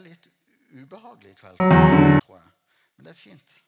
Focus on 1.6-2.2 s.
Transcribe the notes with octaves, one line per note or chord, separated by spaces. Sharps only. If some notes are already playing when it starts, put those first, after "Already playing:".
Already playing: F#3
E2
D3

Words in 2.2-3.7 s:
tror jeg. Men det er fint.